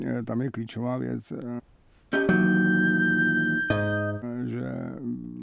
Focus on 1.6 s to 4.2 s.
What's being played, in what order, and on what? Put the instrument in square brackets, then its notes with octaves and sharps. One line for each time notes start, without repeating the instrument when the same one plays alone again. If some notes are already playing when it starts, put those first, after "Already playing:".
[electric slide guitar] C#4 G4 D#5 [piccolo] G6
[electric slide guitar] A#2 D#3 E3 [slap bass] F#3 [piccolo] G6
[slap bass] G#2 [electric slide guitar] D#5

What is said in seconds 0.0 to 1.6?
Eh, tam je klíčová věc, eh,